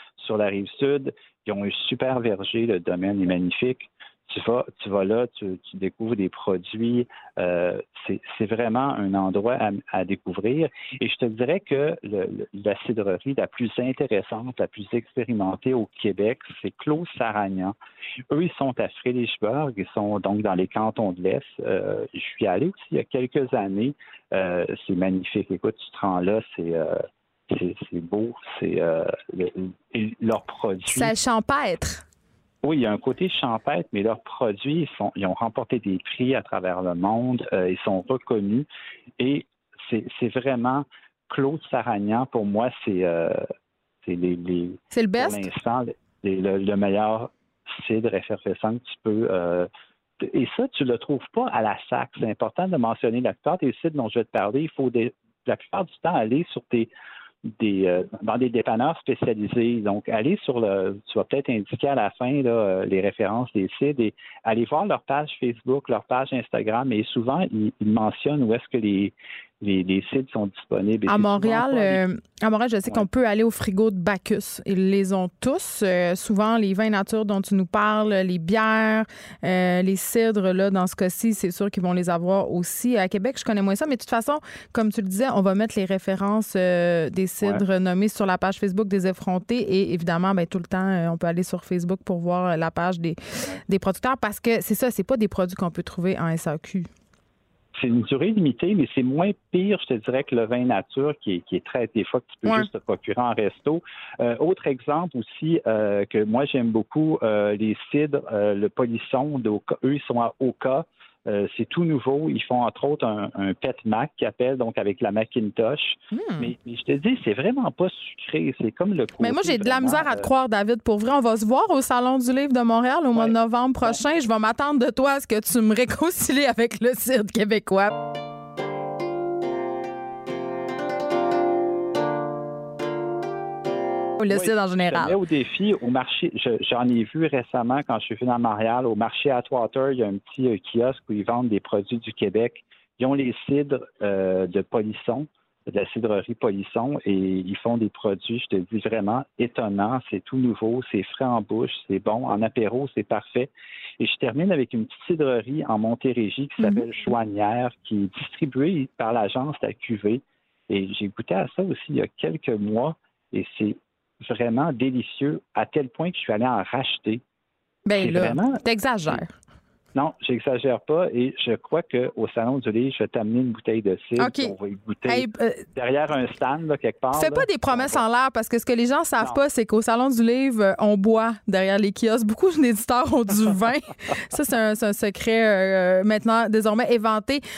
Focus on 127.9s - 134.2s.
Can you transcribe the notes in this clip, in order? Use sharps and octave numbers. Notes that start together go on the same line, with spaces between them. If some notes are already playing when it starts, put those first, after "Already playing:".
Already playing: D3 A#3 F5
D5
D3 G3 A#3 C5
F4
C3 A#3
G4
C3 F3 A#3
C4
D4
D4
D4
C3 F3 A#3 F4
D4
D3 A#3 D4
D3 A#3 F4
G4
C3 G3 A#3 F4